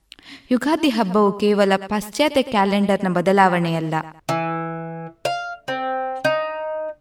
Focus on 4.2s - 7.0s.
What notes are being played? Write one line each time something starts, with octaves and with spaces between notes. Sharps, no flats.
E3
F5
C4
D#4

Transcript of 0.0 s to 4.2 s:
ಯುಗಾದಿ ಹಬ್ಬವು ಕೇವಲ ಪಾಶ್ಚಾತ್ಯ ಕ್ಯಾಲೆಂಡರ್ನ ಬದಲಾವಣೆಯಲ್ಲ,